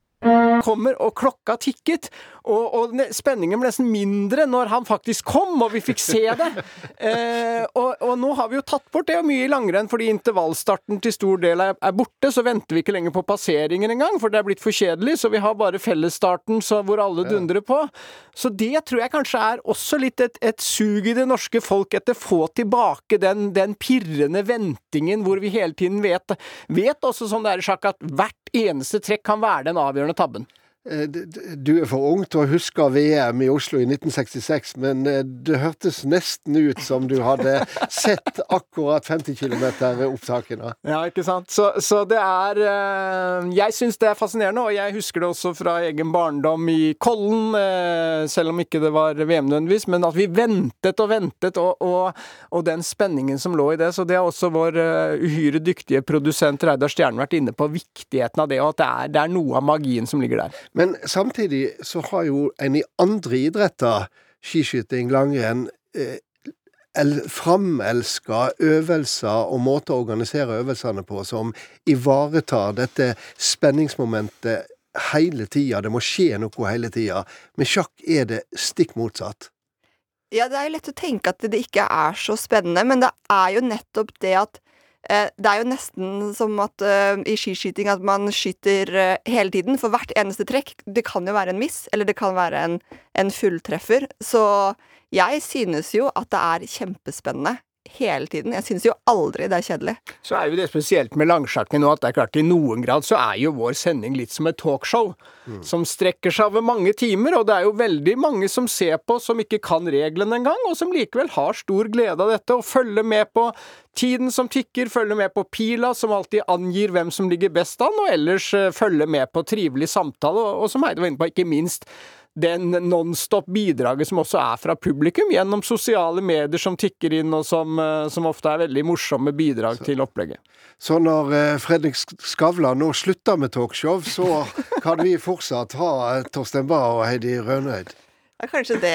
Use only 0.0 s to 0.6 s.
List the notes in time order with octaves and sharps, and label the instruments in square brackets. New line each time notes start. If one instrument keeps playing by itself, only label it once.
[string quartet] A#3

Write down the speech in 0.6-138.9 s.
kommer, og klokka tikket. Og, og spenningen ble nesten mindre når han faktisk kom, og vi fikk se det. Eh, og, og, nå har vi jo tatt bort det og mye i langrenn fordi intervallstarten til stor del er, er, borte. Så venter vi ikke lenger på passeringen engang, for det er blitt for kjedelig. Så vi har bare fellesstarten hvor alle dundrer på. Så det tror jeg kanskje er også litt et, et sug i det norske folk etter få tilbake den, den, pirrende ventingen hvor vi hele tiden vet Vet også som det er i sjakk, at hvert eneste trekk kan være den avgjørende tabben. Eh, du er for ung til å huske VM i Oslo i 1966, men eh, det hørtes nesten ut som du hadde sett akkurat 50 km opptakene. Ja, ikke sant. Så, så det er eh, Jeg syns det er fascinerende, og jeg husker det også fra egen barndom i Kollen, selv om ikke det var VM nødvendigvis, men at vi ventet og ventet, og, og, og, den spenningen som lå i det. Så det har også vår uhyre dyktige produsent Reidar Stjerne vært inne på, viktigheten av det, og at det er, det er noe av magien som ligger der. Men samtidig så har jo en i andre idretter, skiskyting, langrenn, eh, framelska øvelser og måter å organisere øvelsene på som ivaretar dette spenningsmomentet hele tida. Det må skje noe hele tida. Med sjakk er det stikk motsatt. Ja, det er jo lett å tenke at det ikke er så spennende, men det er jo nettopp det at det er jo nesten som at uh, i skiskyting at man skyter uh, hele tiden. For hvert eneste trekk Det kan jo være en miss, eller det kan være en, en fulltreffer. Så jeg synes jo at det er kjempespennende hele tiden. Jeg syns jo aldri det er kjedelig. Så er jo det spesielt med langsjakken nå at det er klart i noen grad så er jo vår sending litt som et talkshow. Mm. Som strekker seg over mange timer, og det er jo veldig mange som ser på som ikke kan reglene engang, og som likevel har stor glede av dette og følger med på tiden som tikker, følger med på pila som alltid angir hvem som ligger best an, og ellers eh, følger med på trivelig samtale, og, og som Heide var inne på, ikke minst den nonstop bidraget som også er fra publikum, gjennom sosiale medier som tikker inn, og som, eh, som ofte er veldig morsomme bidrag så, til opplegget. Så når eh, Fredrik Skavlan nå slutter med talkshow, så kan vi fortsatt ha Torstein Bae og Heidi Rønøyd? Ja, kanskje det